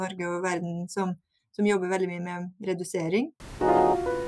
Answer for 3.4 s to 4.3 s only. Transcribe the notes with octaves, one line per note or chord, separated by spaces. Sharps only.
D3 F#3 B3 D#4 F#4 G#4
F4
F#4
B4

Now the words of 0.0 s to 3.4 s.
Norge og verden som som jobber veldig mye med redusering,